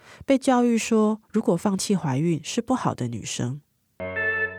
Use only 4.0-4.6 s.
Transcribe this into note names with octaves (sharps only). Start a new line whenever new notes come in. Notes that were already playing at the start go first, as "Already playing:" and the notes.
Already playing: F#2
A4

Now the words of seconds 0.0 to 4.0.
被教育说，如果放弃怀孕是不好的女生，